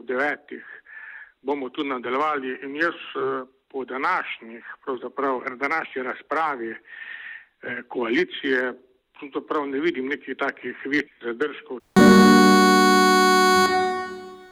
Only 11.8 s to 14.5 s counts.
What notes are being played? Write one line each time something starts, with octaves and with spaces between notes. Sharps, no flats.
G3 A#3 D4 F#4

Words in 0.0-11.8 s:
devetih bomo tu nadaljevali in jaz eh, po današnjih, pravzaprav današnji razpravi eh, koalicije, pravzaprav ne vidim nekih takih večjih zadržkov,